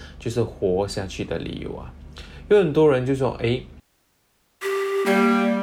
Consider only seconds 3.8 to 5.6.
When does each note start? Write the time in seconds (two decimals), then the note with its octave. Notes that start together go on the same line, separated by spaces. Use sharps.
4.62 G4
5.06 G3 A#3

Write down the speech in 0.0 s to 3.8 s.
就是活下去的理由啊。有很多人就说，哎，